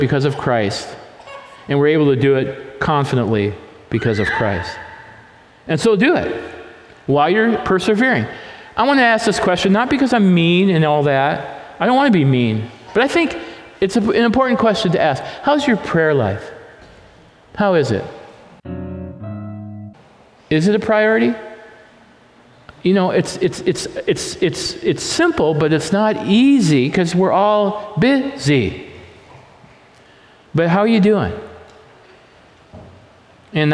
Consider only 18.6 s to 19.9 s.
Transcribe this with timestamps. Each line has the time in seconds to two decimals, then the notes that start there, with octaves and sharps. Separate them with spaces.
18.65 F2 C3 F#3 C#4 D4 F4
19.20 G#2 E5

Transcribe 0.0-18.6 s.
because of Christ, and we're able to do it confidently because of Christ. And so do it while you're persevering. I want to ask this question not because I'm mean and all that. I don't want to be mean. But I think it's an important question to ask. How's your prayer life? How is it?